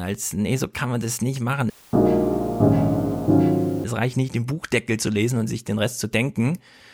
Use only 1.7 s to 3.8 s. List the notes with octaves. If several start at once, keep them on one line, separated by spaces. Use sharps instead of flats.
A#1 A#2 G#3 D#4 F#4
A#1 G#2 D#3 G#3 C#4
G#2 D#3 F#3 C#4 F4